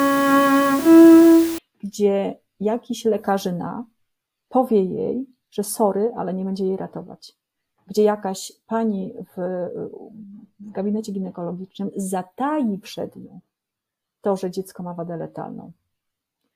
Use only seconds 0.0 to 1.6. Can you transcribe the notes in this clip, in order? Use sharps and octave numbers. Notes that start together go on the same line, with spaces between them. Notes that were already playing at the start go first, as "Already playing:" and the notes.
Already playing: C#4
E4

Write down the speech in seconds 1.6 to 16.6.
gdzie jakiś lekarzyna powie jej, że sorry, ale nie będzie jej ratować. Gdzie jakaś pani w, w gabinecie ginekologicznym zatai przed nią to, że dziecko ma wadę letalną.